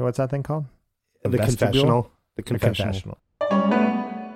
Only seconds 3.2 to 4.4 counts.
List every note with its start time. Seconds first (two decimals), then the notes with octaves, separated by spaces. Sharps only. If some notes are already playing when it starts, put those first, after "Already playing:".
3.41 D5
3.51 G3 C#4 C#5
3.61 G3
3.71 A3 B3 B4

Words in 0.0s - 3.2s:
What's that thing called? The vestibule? confessional. The The confessional.